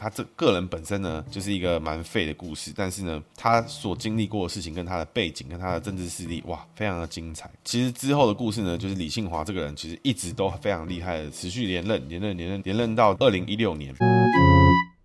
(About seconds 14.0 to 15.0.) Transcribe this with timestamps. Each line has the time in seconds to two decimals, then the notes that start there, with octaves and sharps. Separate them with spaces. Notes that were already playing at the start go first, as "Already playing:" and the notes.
Already playing: A#2 F#3 G#5
14.34 F2 C#3 F3 B5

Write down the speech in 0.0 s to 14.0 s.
他这个人本身呢，就是一个蛮废的故事，但是呢，他所经历过的事情跟他的背景跟他的政治势力，哇，非常的精彩。其实之后的故事呢，就是李庆华这个人其实一直都非常厉害的，持续连任，连任，连任，连任到二零一六年。